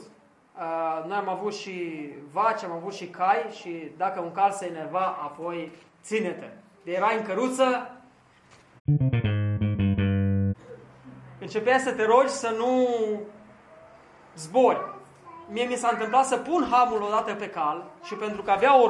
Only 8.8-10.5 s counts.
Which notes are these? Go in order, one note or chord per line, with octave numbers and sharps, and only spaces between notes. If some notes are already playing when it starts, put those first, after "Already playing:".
D3
C3
A#2
G#2
G#2
G2
G2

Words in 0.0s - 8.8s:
Uh, noi am avut și vaci, am avut și cai și dacă un cal se enerva, apoi ține-te. De erai în căruță,